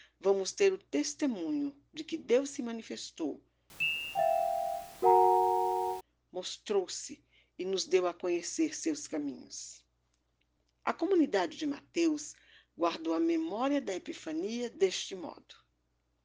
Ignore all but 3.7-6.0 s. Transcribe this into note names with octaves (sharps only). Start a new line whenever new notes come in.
E7 F7
E5 F5 G5
F#4 A#4 F#5 G#5 A#5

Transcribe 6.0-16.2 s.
mostrou-se e nos deu a conhecer seus caminhos. A comunidade de Mateus guardou a memória da Epifania deste modo.